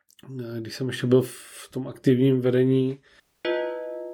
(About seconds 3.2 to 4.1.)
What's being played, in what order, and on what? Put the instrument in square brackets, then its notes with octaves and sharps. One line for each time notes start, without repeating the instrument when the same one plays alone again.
[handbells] E4 F4 B4 D#5